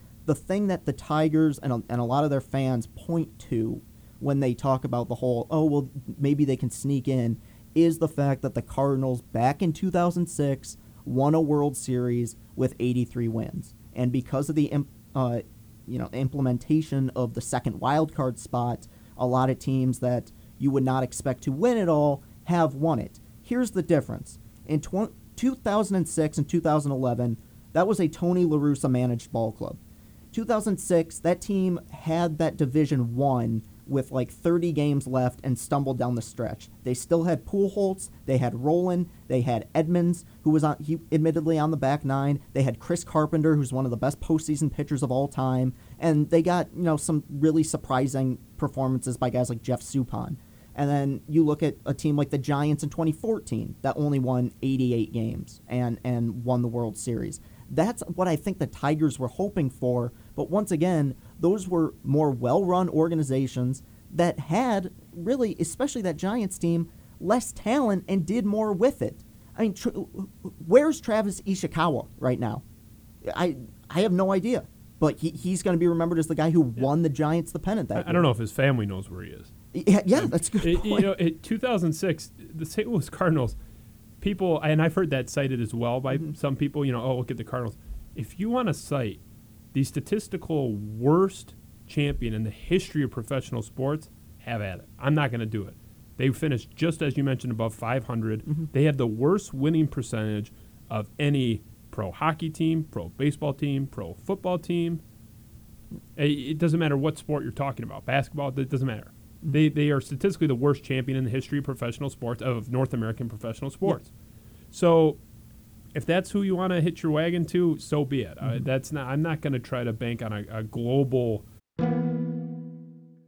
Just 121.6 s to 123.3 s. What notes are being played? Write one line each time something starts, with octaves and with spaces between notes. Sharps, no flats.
E3 A#3 B3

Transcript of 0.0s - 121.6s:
the thing that the Tigers and a, and a lot of their fans point to when they talk about the whole, oh well, maybe they can sneak in, is the fact that the Cardinals back in 2006 won a World Series with 83 wins, and because of the uh, you know implementation of the second wild card spot, a lot of teams that you would not expect to win it all have won it. Here's the difference: in tw- 2006 and 2011, that was a Tony La Russa managed ball club. 2006, that team had that division won with like 30 games left and stumbled down the stretch. They still had Pujols, they had Rolen, they had Edmonds, who was on, he admittedly on the back nine. They had Chris Carpenter, who's one of the best postseason pitchers of all time, and they got you know some really surprising performances by guys like Jeff Suppan. And then you look at a team like the Giants in 2014 that only won 88 games and and won the World Series. That's what I think the Tigers were hoping for. But once again, those were more well run organizations that had really, especially that Giants team, less talent and did more with it. I mean, tr- where's Travis Ishikawa right now? I I have no idea. but he, he's going to be remembered as the guy who won the Giants the pennant that I, I don't know if his family knows where he is. Yeah, yeah that's a good. It- point. you know, in 2006, the St. Louis Cardinals, people, and I've heard that cited as well by Mm-hmm. some people. You know, oh, look at the Cardinals. If you want to cite the statistical worst champion in the history of professional sports, have at it. I'm not going to do it. They finished just as you mentioned above 500. Mm-hmm. They had the worst winning percentage of any pro hockey team, pro baseball team, pro football team. It doesn't matter what sport you're talking about. Basketball, it doesn't matter. They, they are statistically the worst champion in the history of professional sports, of North American professional sports. So if that's who you want to hitch your wagon to, so be it. Uh, that's not. I'm not going to try to bank on a, a global